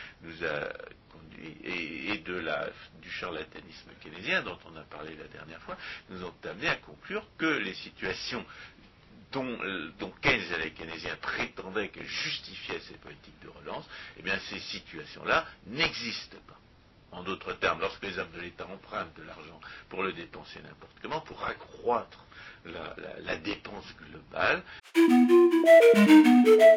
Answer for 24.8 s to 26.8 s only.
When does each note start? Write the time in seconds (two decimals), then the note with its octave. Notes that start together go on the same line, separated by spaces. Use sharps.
24.96 E4
25.09 B3
25.28 F4
25.51 E4
25.65 E5
25.81 A#4
25.95 G#3
26.08 D#4
26.24 B3
26.45 A4
26.60 E5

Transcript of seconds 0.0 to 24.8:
nous a et, du charlatanisme keynésien dont on a parlé la dernière fois nous ont amené à conclure que les situations dont, Keynes et les keynésiens prétendaient qu'elles justifiaient ces politiques de relance, eh ces situations-là n'existent pas. En d'autres termes, lorsque les hommes de l'État empruntent de l'argent pour le dépenser n'importe comment, pour accroître la, dépense globale,